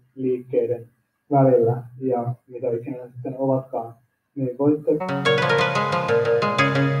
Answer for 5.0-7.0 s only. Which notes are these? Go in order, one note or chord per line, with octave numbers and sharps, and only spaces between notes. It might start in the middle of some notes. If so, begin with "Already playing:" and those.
Already playing: F#3
C#3
A#2 C#5
F3 B4
A#4
F3 B4
G#3
F3
A#2
A#2
G#3
C#3 G#4
C#3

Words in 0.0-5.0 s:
liikkeiden välillä ja mitä ikinä sitten ovatkaan, niin voitte